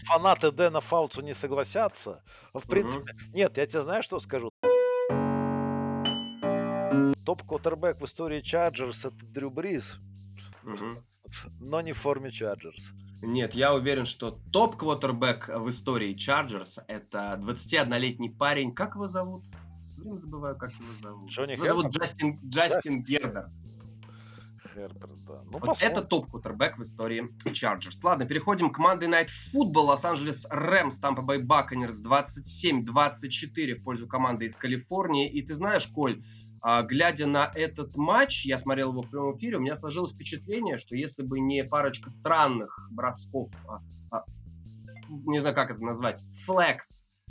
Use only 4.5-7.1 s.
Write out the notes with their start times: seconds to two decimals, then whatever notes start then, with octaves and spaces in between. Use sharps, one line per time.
4.63 B4
5.09 F#1
6.05 F#7
6.42 A#1
6.91 C#3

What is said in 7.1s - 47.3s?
Топ-квотербек в истории Чарджерс это Дрю Бриз. Но не в форме Чарджерс. Нет, я уверен, что топ-квотербек в истории Чарджерс это 21-летний парень. Как его зовут? Все время забываю, как его зовут. Джонни его зовут Джастин, Джастин Герберт. Герберт, да. Ну, вот это топ-квотербек в истории Чарджерс. Ладно, переходим к Monday Night Football. Лос-Анджелес Рэмс, Тампа Бэй Баконерс 27-24 в пользу команды из Калифорнии. И ты знаешь, Коль, а, глядя на этот матч, я смотрел его в прямом эфире, у меня сложилось впечатление, что если бы не парочка странных бросков, а, а, не знаю, как это назвать, flags,